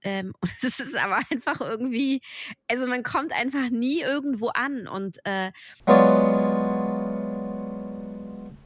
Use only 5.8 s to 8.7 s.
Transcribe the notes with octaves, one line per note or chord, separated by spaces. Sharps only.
F#3 G#3 B3 F4 C#5 D5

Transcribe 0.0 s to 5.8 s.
ähm, und es ist aber einfach irgendwie, also man kommt einfach nie irgendwo an und äh,